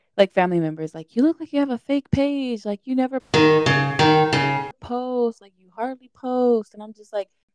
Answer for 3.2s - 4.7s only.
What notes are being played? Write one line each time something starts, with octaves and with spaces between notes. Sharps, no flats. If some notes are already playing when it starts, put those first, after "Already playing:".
D#3
C#3
D#3
C#3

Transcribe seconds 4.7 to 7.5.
post like you hardly post. And i'm just like